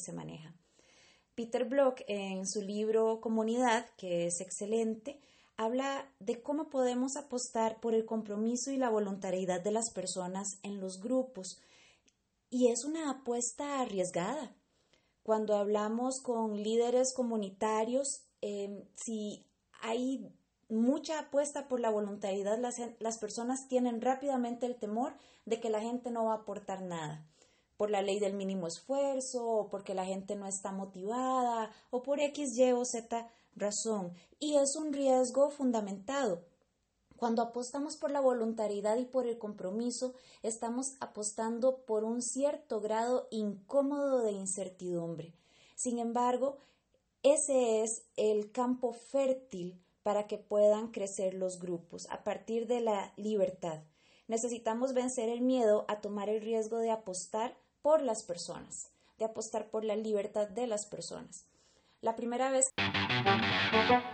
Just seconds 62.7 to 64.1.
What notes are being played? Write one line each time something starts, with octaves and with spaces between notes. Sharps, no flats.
G2
G2
B2
A2 G3
G2
F#2
G2
F#2 A3
B3